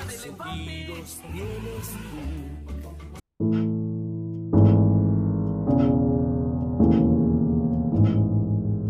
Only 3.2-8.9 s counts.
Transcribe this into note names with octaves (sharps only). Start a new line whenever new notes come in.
A2 E3 A3 E4
G#1 G#2 E3 A3
E1 E2 C#3
E1 D#2 C#3 E3 A3
A1 G#2 E3